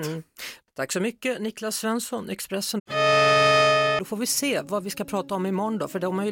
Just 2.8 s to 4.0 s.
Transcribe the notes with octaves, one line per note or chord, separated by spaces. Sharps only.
C#3 A4 D#5